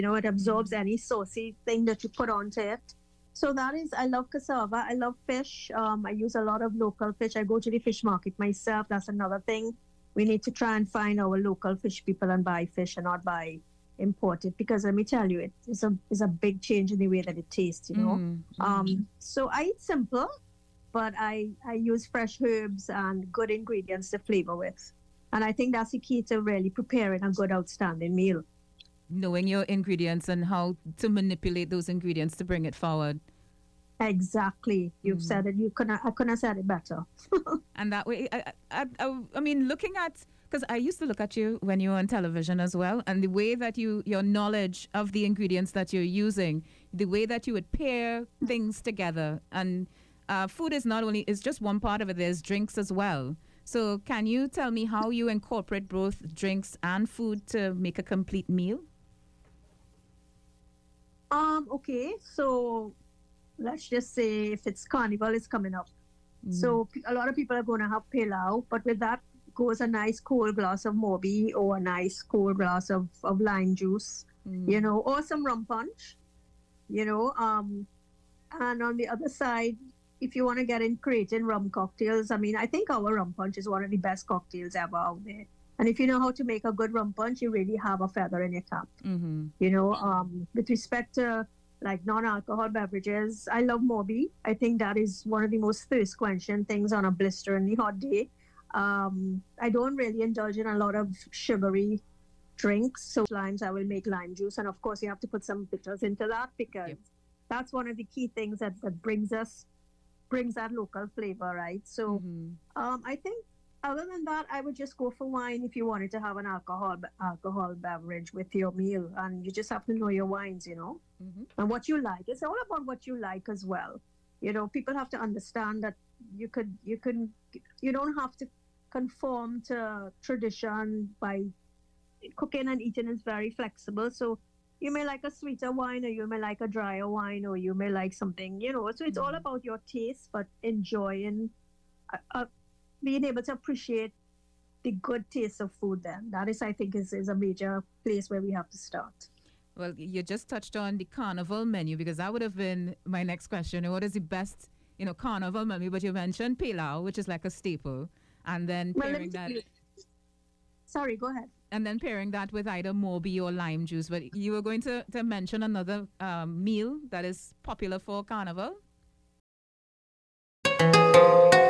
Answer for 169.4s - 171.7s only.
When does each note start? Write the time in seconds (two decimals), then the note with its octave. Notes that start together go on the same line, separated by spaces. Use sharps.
170.65 C#5
170.79 E3
170.93 G#4
171.14 F3
171.52 F#4